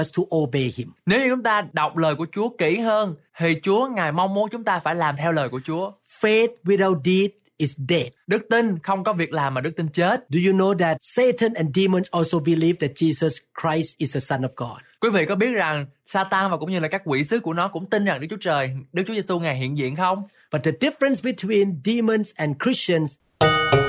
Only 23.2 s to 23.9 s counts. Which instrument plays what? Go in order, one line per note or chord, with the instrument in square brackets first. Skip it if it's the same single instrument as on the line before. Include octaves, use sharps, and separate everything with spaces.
[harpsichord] D#3 [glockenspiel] D#6 F#6 A#6 C#7 F#7
[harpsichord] C#3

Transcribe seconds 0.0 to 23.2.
us to obey Him. Nếu như chúng ta đọc lời của Chúa kỹ hơn thì Chúa Ngài mong muốn chúng ta phải làm theo lời của Chúa. Faith without deed is dead. Đức tin không có việc làm mà đức tin chết. Do you know that Satan and demons also believe that Jesus Christ is the Son of God? Quý vị có biết rằng Satan và cũng như là các quỷ sứ của nó cũng tin rằng Đức Chúa Trời, Đức Chúa Giêsu ngài hiện diện không? But the difference between demons and Christians